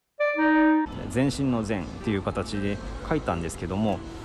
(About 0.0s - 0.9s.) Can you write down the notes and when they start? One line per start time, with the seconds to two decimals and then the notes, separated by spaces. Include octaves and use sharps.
0.20 D5
0.36 D#4